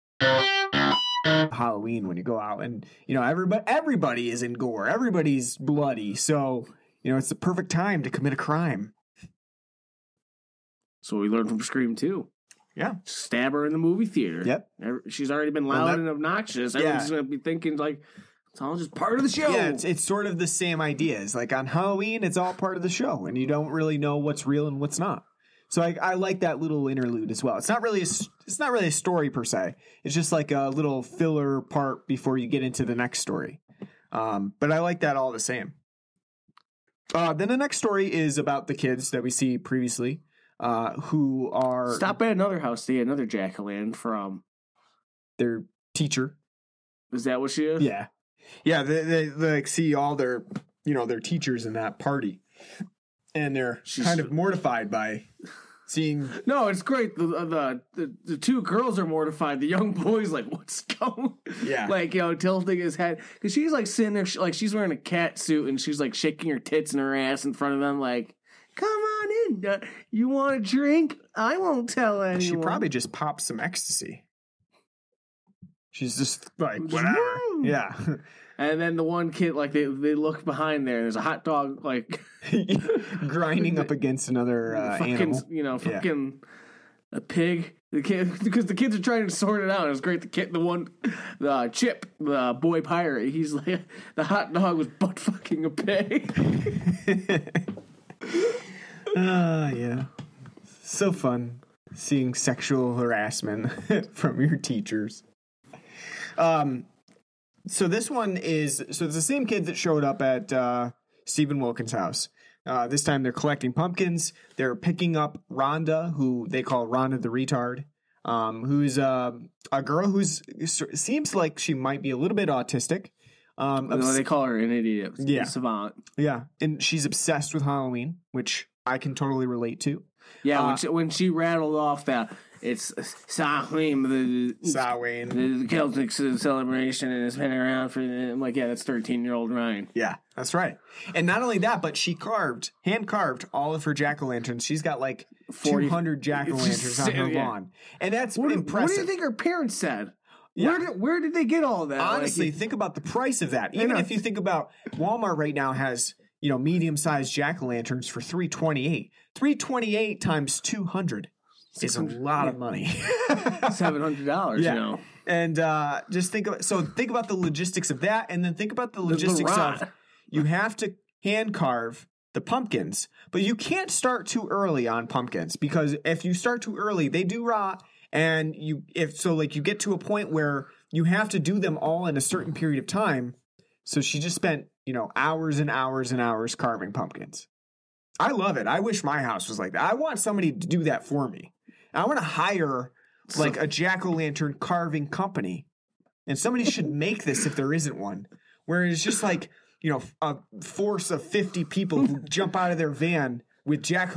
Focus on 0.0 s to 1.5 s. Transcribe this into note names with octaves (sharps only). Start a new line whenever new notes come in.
C3
G4
C#2
B5
D#3